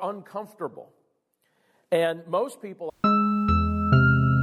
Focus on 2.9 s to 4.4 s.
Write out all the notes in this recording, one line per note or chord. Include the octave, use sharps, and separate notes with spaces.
G#3 E6
E2 E6
C3 F6